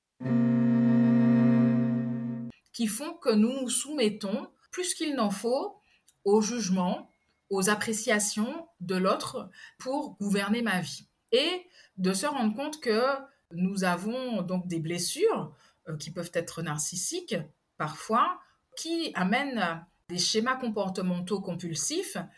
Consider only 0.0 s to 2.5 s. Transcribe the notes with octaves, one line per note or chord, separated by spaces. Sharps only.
C3 A#3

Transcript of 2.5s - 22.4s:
qui font que nous nous soumettons plus qu'il n'en faut au jugement, aux appréciations de l'autre pour gouverner ma vie. Et de se rendre compte que nous avons donc des blessures euh, qui peuvent être narcissiques parfois, qui amènent des schémas comportementaux compulsifs